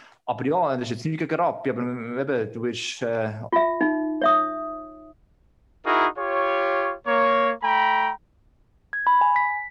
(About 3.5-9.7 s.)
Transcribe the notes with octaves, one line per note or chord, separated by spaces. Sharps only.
F4 E5
D#4
C#5 E5 D#6
D#4 E4 F#4 G#4 A#4
F4 G4 C#5
A#3 C#5
A3 G5 A#5 B5
G#6
B5
G#5
B6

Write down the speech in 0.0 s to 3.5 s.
Aber ja, das ist jetzt nicht gegen Rappi, aber eben, du bist, äh,